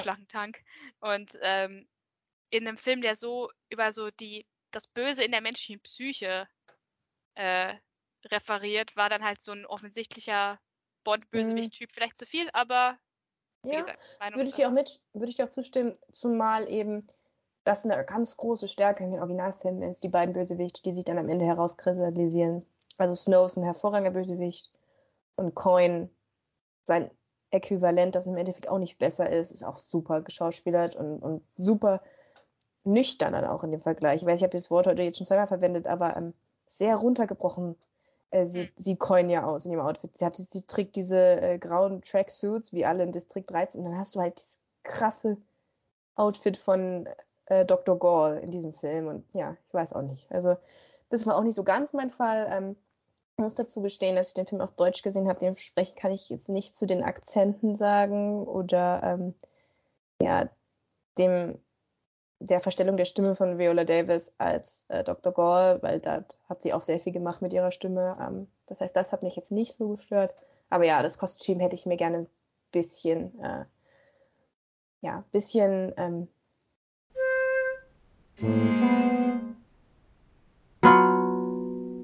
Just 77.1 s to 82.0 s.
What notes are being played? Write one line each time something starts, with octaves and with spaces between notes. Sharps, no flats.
C5
A2 G#3 A#3 C5
B3
F#3 B3 F4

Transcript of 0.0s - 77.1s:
der Schlangentank. Und ähm, in einem Film, der so über so die das Böse in der menschlichen Psyche äh, referiert, war dann halt so ein offensichtlicher Bond-Bösewicht-Typ mhm. vielleicht zu viel, aber ja, gesagt, würde ich dir auch mit, würde ich dir auch zustimmen, zumal eben das eine ganz große Stärke in den Originalfilmen ist, die beiden Bösewichte, die sich dann am Ende herauskristallisieren. Also Snow ist ein hervorragender Bösewicht und Coin sein Äquivalent, das im Endeffekt auch nicht besser ist, ist auch super geschauspielert und, und super nüchtern dann auch in dem Vergleich. Ich weiß, ich habe das Wort heute jetzt schon zweimal verwendet, aber ähm, sehr runtergebrochen äh, sieht, hm. sieht Coin ja aus in ihrem Outfit. Sie, hat, sie trägt diese äh, grauen Tracksuits, wie alle in Distrikt 13, und dann hast du halt dieses krasse Outfit von äh, Dr. Gall in diesem Film. Und ja, ich weiß auch nicht. Also, das war auch nicht so ganz mein Fall. Ähm, ich muss dazu gestehen, dass ich den Film auf Deutsch gesehen habe. Dementsprechend kann ich jetzt nicht zu den Akzenten sagen oder ähm, ja, dem der Verstellung der Stimme von Viola Davis als äh, Dr. Gore, weil da hat sie auch sehr viel gemacht mit ihrer Stimme. Ähm, das heißt, das hat mich jetzt nicht so gestört. Aber ja, das Kostüm hätte ich mir gerne ein bisschen, äh, ja, bisschen ähm,